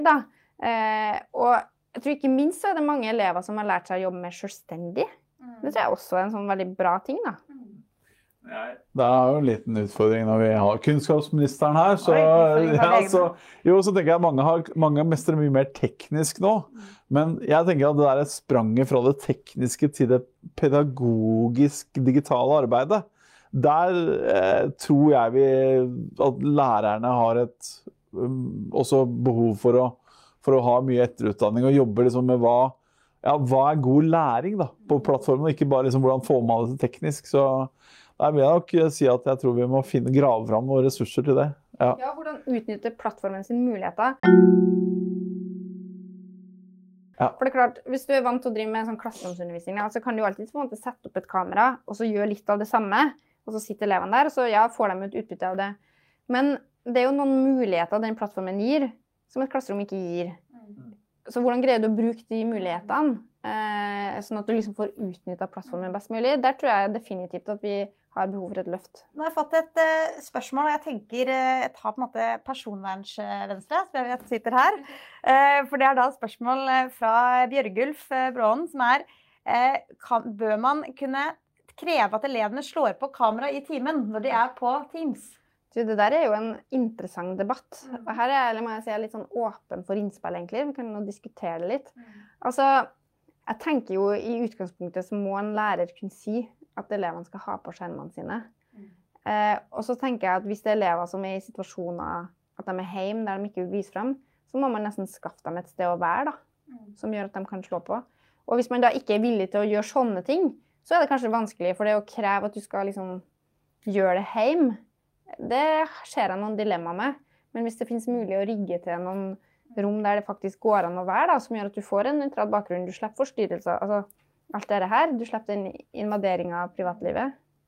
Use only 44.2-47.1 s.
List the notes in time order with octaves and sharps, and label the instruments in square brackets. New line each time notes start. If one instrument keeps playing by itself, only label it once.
[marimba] F#3 A3 F4 F#4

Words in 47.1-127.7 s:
Ja. For det er klart, Hvis du er vant til å drive med sånn klasseromsundervisning, ja, så kan du alltid måte sette opp et kamera og så gjøre litt av det samme. Og så sitter elevene der, og så ja, får de ut utbytte av det. Men det er jo noen muligheter den plattformen gir, som et klasserom ikke gir. Så hvordan greier du å bruke de mulighetene, sånn at du liksom får utnytta plattformen best mulig? Der tror jeg definitivt at vi har behov for et løft. Nå har jeg fått et uh, spørsmål, og jeg tenker uh, jeg tar på en måte personvernsvenstre, som jeg vet sitter her. Eh, for det er da et spørsmål eh, fra Bjørgulf eh, Bråen, som er eh, kan, Bør man kunne kreve at elevene slår på kamera i timen når de er på Teams? Det der er jo en interessant debatt. Og her er jeg, si, jeg er litt sånn åpen for innspill, egentlig. Vi kan nå diskutere det litt. Altså, jeg tenker jo i utgangspunktet så må en lærer kunne si at elevene skal ha på skjermene sine. Eh, og så tenker jeg at hvis det er elever som er i situasjoner at de er hjemme der de ikke vil vise frem, så må man nesten skaffe dem et sted å være da, som gjør at de kan slå på. Og hvis man da ikke er villig til å gjøre sånne ting, så er det kanskje vanskelig, for det å kreve at du skal liksom gjøre det hjemme, det ser jeg noen dilemmaer med. Men hvis det finnes mulig å rigge til noen rom der det faktisk går an å være, da, som gjør at du får en nøytral bakgrunn, du slipper forstyrrelser, altså alt det her, du slipper den invaderinga av privatlivet.